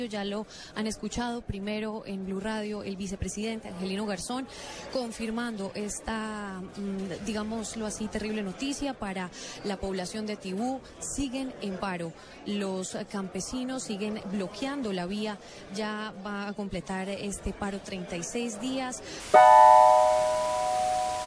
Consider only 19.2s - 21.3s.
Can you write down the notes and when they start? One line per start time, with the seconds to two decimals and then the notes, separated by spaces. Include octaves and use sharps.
19.34 D#5 F#5 A5 B5